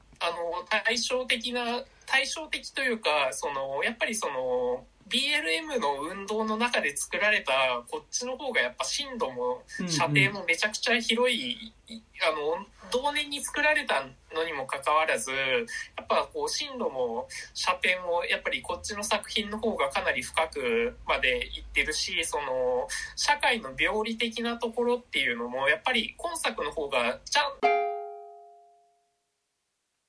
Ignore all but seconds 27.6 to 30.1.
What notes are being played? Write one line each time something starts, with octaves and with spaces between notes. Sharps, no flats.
G#4 F5 G5